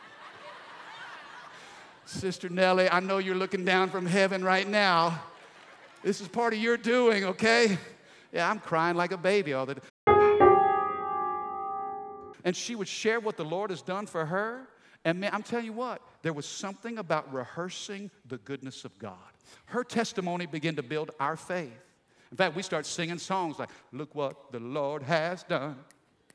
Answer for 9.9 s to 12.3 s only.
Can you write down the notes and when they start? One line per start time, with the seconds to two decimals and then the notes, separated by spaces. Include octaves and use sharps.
10.07 G#4
10.40 G4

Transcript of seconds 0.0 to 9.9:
Sister Nellie, I know you're looking down from heaven right now. This is part of your doing, okay? Yeah, I'm crying like a baby all the.